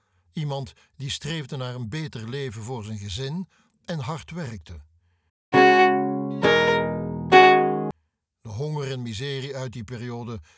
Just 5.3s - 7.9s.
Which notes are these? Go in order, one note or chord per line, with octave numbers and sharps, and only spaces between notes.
C#3 G#3 C#4 F#4
E2 B2 G#3 D#4 A#4
D#3 G#3 C#4 F#4 G#4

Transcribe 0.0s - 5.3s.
Iemand die streefde naar een beter leven voor zijn gezin en hard werkte.